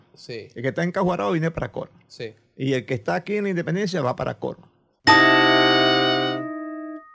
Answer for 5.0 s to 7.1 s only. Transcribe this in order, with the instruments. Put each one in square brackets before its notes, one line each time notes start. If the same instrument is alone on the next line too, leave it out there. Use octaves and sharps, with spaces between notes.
[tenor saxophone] C3 [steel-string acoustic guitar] D#4 E4 A5 [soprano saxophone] F#5 [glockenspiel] D#6 A#6